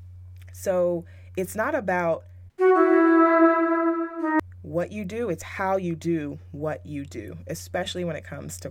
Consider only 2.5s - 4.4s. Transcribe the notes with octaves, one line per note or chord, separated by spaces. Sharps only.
F#4
E4
D#4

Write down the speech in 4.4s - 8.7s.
what you do, it's how you do what you do, especially when it comes to